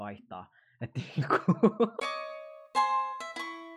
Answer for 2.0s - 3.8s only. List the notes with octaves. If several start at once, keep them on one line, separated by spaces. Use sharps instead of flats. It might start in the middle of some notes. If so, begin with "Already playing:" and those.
C#5 D#5 D6
C5 G#5 C6
E5
E4 C#6